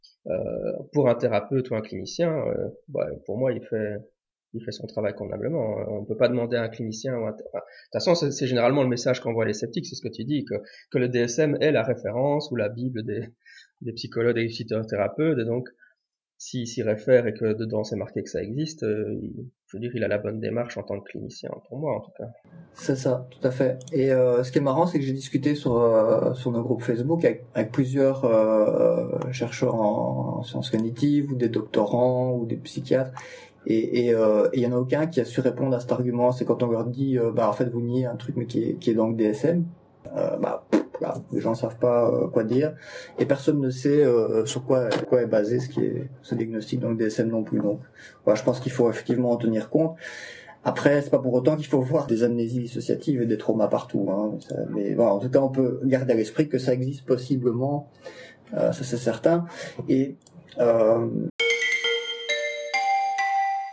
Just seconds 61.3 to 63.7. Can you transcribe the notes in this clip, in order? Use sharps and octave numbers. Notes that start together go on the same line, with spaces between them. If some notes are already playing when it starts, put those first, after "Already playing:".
A#4 C#7
C7
B6
C7
A#4
D5 C7
G5 C7
G5 B6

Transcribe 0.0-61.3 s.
euh, pour un thérapeute ou un clinicien, euh, bah, pour moi il fait il fait son travail convenablement. On peut pas demander à un clinicien. Ou de toute façon, c'est généralement le message qu'envoient les sceptiques, c'est ce que tu dis, que, que le DSM est la référence ou la bible des, des psychologues et des phytothérapeutes, et donc s'il s'y réfère et que dedans c'est marqué que ça existe, euh, je veux dire, il a la bonne démarche en tant que clinicien, pour moi en tout cas. C'est ça, tout à fait. Et euh, ce qui est marrant, c'est que j'ai discuté sur euh, sur nos groupes Facebook avec, avec plusieurs euh, chercheurs en, sciences cognitives ou des doctorants ou des psychiatres. Et il et, y en a aucun qui a su répondre à cet argument. C'est quand on leur dit, bah en fait vous niez un truc mais qui est, qui est dans le DSM. bah les gens savent pas euh, quoi dire et personne ne sait euh, sur quoi, quoi est basé ce qui est ce diagnostic donc DSM non plus. Donc, voilà, je pense qu'il faut effectivement en tenir compte. Après, c'est pas pour autant qu'il faut voir des amnésies dissociatives et des traumas partout. Hein. mais bon, en tout cas, on peut garder à l'esprit que ça existe possiblement, euh, ça c'est certain. Et Euh,